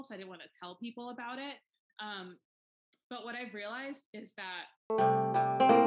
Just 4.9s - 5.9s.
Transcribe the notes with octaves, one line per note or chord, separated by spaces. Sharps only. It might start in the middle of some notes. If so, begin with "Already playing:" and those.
Already playing: A3
C3 G3
C3 G3
C4
A2 A#3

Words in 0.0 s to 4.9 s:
So I didn't want to tell people about it. Um, but what I've realized is that